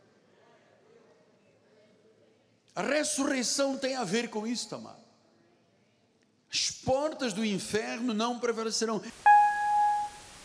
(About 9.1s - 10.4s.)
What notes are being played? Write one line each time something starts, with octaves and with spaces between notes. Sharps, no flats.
G#5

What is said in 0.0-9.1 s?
A ressurreição tem a ver com isso, amado. As portas do inferno não prevalecerão.